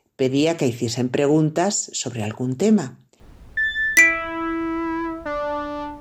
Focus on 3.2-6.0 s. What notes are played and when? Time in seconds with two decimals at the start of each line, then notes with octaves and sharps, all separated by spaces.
3.57 A6
3.97 E4 B6 D7
5.26 D4